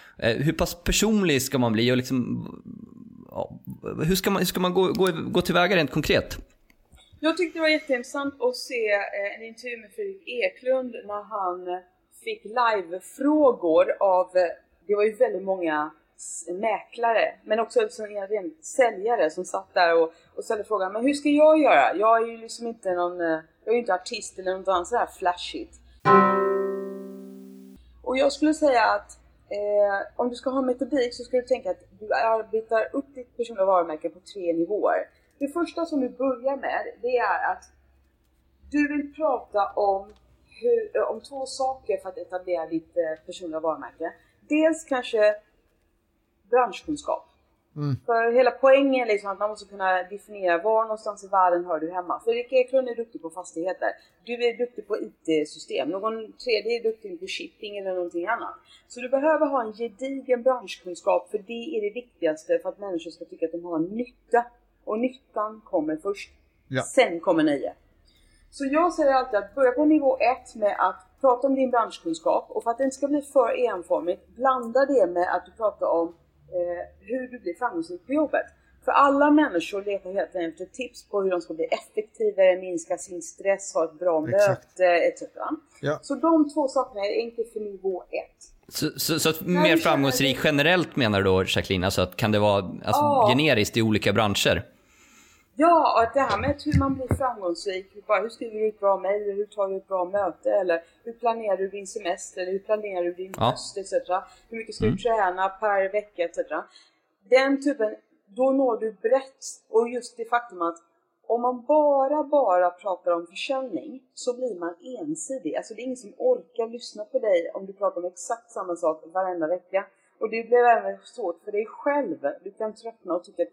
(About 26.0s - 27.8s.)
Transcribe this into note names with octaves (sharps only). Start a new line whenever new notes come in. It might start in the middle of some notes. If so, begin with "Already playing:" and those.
G3 C4 F#4 G4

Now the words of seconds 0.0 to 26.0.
Eh, hur pass personlig ska man bli och liksom, ja, hur ska man, hur ska man gå, gå, gå tillväga rent konkret? Jag tyckte det var jätteintressant att se eh, en intervju med Fredrik Eklund när han fick live-frågor av, eh, det var ju väldigt många mäklare, men också liksom en ren säljare som satt där och, och ställde frågan, men hur ska jag göra? Jag är ju liksom inte någon, eh, jag är ju inte artist eller något annat sådär flashigt.